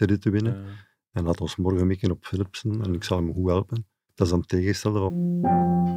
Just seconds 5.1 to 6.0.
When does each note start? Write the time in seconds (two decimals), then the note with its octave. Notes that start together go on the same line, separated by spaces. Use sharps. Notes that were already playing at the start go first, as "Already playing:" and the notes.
Already playing: F3
5.44 F2 G5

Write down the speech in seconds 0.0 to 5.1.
de rit te winnen. En laat ons morgen mikken op Philipsen en ik zal hem goed helpen. Dat is dan het tegenstelde van